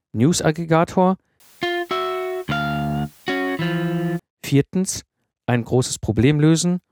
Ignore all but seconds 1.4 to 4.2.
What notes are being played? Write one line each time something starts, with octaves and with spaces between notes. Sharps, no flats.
F4
F#4 E5
D2 F5
C#4 F#4
E3 F3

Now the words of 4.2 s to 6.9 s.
Viertens, ein großes Problem lösen.